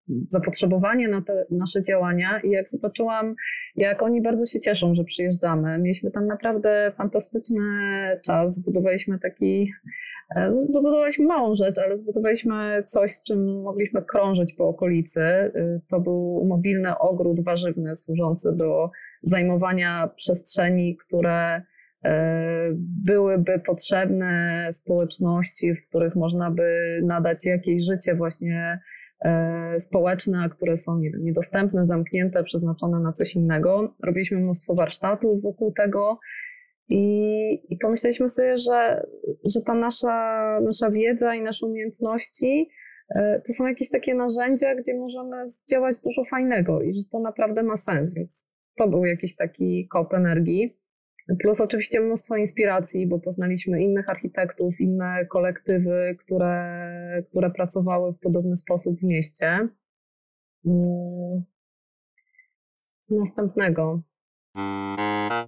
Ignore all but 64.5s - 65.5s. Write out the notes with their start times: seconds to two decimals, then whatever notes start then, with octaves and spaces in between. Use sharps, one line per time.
64.56 G2
64.97 G#2
65.30 A#2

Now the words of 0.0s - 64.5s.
zapotrzebowanie na te nasze działania i jak zobaczyłam, jak oni bardzo się cieszą, że przyjeżdżamy. Mieliśmy tam naprawdę fantastyczny czas, zbudowaliśmy taki, e, no, zbudowaliśmy małą rzecz, ale zbudowaliśmy coś, z czym mogliśmy krążyć po okolicy. E, to był mobilny ogród warzywny służący do zajmowania przestrzeni, które byłyby potrzebne społeczności, w których można by nadać jakieś życie właśnie społeczne, które są nie wiem, niedostępne, zamknięte, przeznaczone na coś innego. Robiliśmy mnóstwo warsztatów wokół tego. I, I pomyśleliśmy sobie, że, że ta nasza, nasza wiedza i nasze umiejętności e, to są jakieś takie narzędzia, gdzie możemy zdziałać dużo fajnego i że to naprawdę ma sens, więc to był jakiś taki kop energii. Plus oczywiście mnóstwo inspiracji, bo poznaliśmy innych architektów, inne kolektywy, które, które pracowały w podobny sposób w mieście. Mm. Następnego.